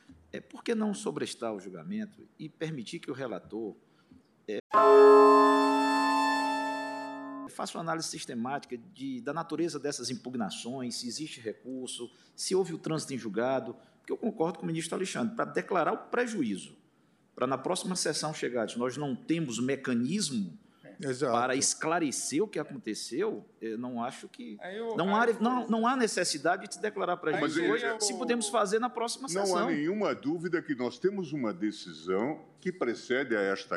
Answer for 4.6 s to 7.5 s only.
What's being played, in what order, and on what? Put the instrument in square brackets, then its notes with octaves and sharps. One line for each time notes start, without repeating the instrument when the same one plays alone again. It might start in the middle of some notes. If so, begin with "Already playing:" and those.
[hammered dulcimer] C#3 C#4 [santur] G#3 E5 [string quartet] A5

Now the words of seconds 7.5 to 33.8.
faça uma análise sistemática de, da natureza dessas impugnações, se existe recurso, se houve o trânsito em julgado, porque eu concordo com o ministro Alexandre, para declarar o prejuízo para na próxima sessão chegar, nós não temos mecanismo Exato. para esclarecer o que aconteceu, eu não acho que. eu- não, há, eu- não, não há necessidade de se declarar para a Mas gente eu- hoje se podemos fazer na próxima Não sessão. há nenhuma dúvida que nós temos uma decisão que precede a esta